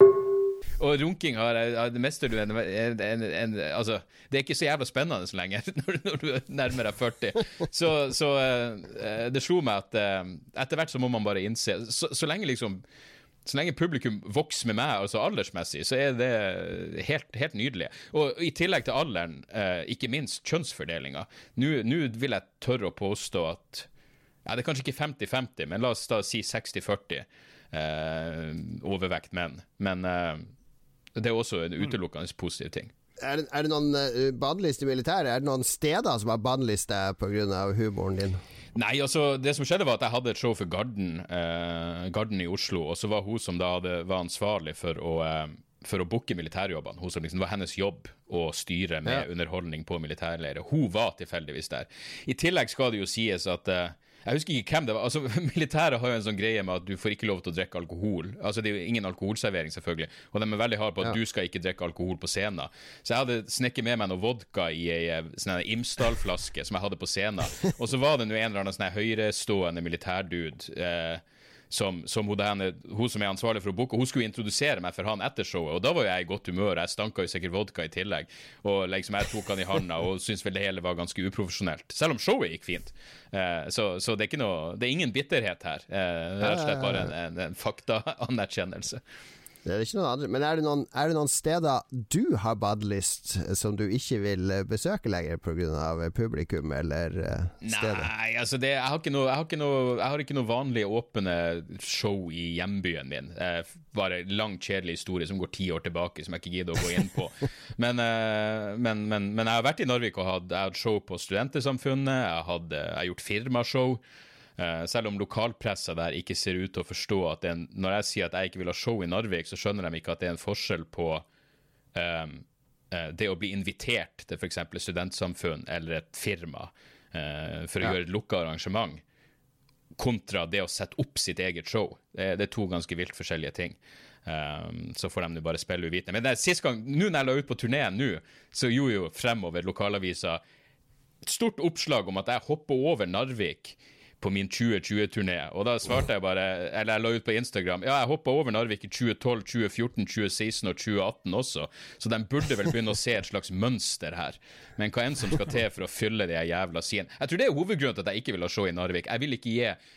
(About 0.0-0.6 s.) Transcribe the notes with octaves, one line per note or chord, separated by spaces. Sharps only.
G4